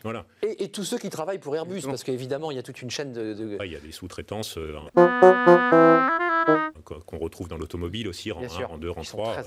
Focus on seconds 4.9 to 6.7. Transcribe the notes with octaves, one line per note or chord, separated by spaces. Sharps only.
F3 B3
F#3
F3
E3 C4
E4
F4
E4
D#3 E4
D#4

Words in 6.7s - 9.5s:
qu'on retrouve dans l'automobile aussi, en 1, en 2, en 3.